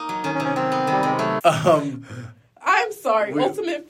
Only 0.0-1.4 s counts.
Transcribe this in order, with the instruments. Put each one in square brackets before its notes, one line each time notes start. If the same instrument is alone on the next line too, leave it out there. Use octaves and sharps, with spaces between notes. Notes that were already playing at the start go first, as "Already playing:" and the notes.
Already playing: [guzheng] A#3 D#4
F#3
[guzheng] D#3 [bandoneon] C#4
[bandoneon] C#4
[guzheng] C3
[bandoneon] C#4
[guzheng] F#3 [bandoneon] C4
[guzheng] B3
[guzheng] D#3 [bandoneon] G3
[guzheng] C3 [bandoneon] G#3
[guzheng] F#3 [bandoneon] A3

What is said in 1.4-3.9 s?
Um, I'm sorry. We- Ultimate